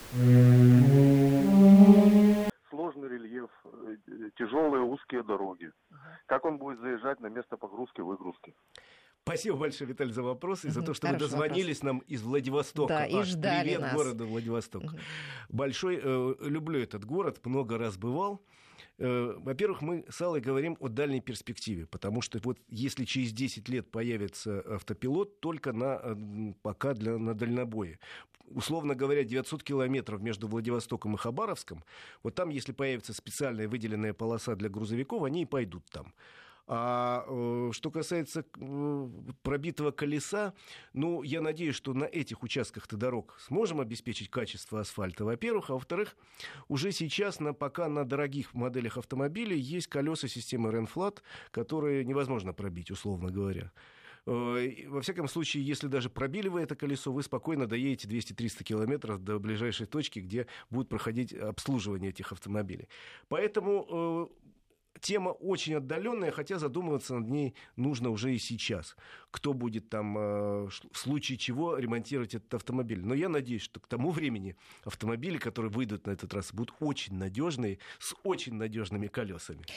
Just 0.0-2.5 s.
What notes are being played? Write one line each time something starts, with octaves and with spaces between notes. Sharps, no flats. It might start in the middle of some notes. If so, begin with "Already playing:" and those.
B2
C#3
G3
G#3
G#3